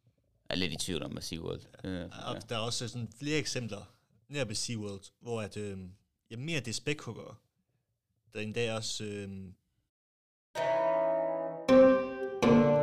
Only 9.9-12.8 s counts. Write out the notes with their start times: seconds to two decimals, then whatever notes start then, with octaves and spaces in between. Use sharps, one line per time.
10.55 E3 C#4 D#4
11.69 C4 G4
12.43 A#2 D3